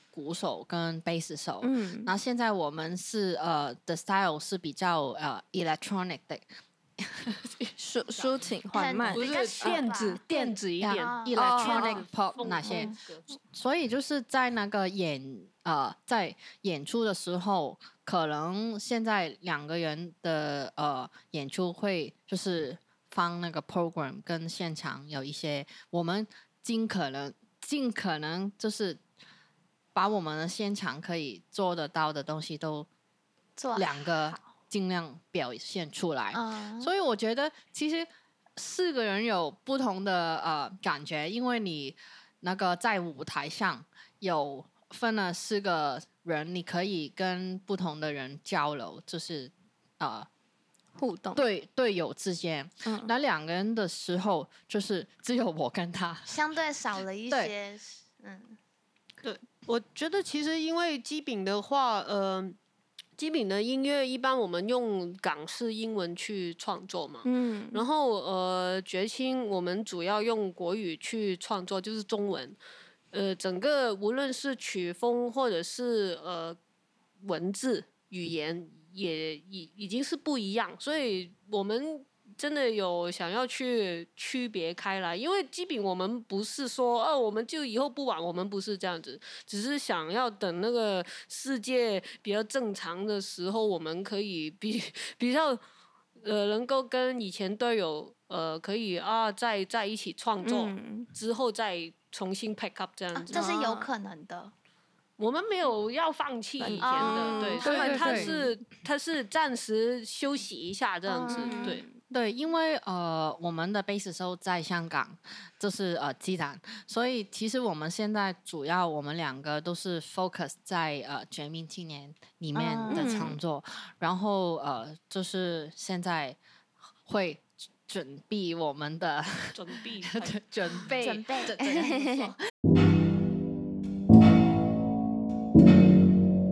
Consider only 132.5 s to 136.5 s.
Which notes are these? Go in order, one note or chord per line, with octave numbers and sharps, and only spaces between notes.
G1 G2 E3 G3
A1 A2 E3
F#1 F#2 D#3 A3 E4